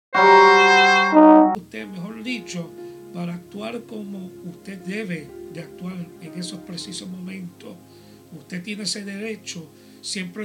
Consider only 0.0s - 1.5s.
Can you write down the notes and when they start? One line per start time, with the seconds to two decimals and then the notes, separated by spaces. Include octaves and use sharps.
0.14 F#3 G3 F#4 C5
1.14 D#4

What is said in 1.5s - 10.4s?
usted, mejor dicho, para actuar como usted debe de actuar en esos precisos momentos. Usted tiene ese derecho siempre